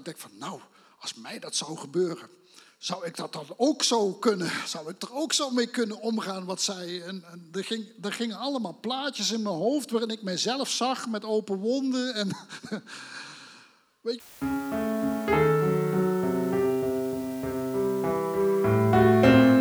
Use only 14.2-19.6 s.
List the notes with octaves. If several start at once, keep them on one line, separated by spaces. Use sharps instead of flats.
C#3
A3
C#3
G#4
D#3 A4
F#3
F#3
C3
C3 G4
C3
C3
C3
G3
E3
G3
A2
A3 F#4
A#2 C4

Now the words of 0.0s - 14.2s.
denk van, nou, als mij dat zou gebeuren, zou ik dat dan ook zo kunnen? Zou ik er ook zo mee kunnen omgaan wat zij? En, er, ging, er gingen allemaal plaatjes in mijn hoofd waarin ik mijzelf zag met open wonden. En weet